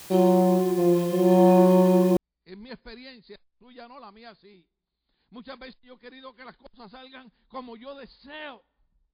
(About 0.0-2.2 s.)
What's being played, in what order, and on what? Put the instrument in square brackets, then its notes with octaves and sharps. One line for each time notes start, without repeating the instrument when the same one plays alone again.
[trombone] F#3 [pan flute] F4
[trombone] F3
F#3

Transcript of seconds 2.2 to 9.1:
en mi experiencia, tuya no, la mía sí, muchas veces yo he querido que las cosas salgan como yo deseo.